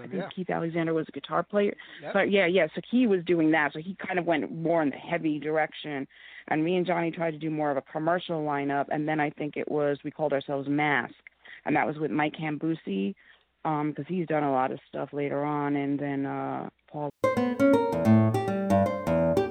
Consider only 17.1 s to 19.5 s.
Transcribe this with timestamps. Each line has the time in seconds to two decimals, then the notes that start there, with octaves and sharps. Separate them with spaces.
17.24 C5
17.37 B3
17.59 C#4
17.73 A#4
17.92 E2
18.05 A2
18.34 G4
18.48 G3
18.70 G2
18.86 C5
19.07 E2
19.37 G4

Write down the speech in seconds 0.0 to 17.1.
them, I think yeah. Keith Alexander was a guitar player. Yep. So yeah, yeah. So he was doing that. So he kind of went more in the heavy direction. And me and Johnny tried to do more of a commercial lineup. And then I think it was we called ourselves Mask, and that was with Mike Hambusi, um, because he's done a lot of stuff later on. And then uh, Paul